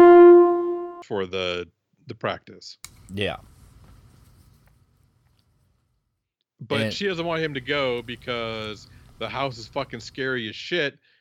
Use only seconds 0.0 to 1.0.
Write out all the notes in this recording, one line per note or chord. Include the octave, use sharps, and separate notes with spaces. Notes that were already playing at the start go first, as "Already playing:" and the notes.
Already playing: F4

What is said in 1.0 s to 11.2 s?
for the the practice. Yeah, But And- she doesn't want him to go because the house is fucking scary as shit